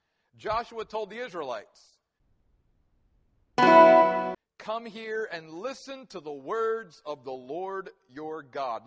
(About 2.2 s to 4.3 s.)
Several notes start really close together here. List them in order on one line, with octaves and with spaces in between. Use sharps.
B3 F#3 E4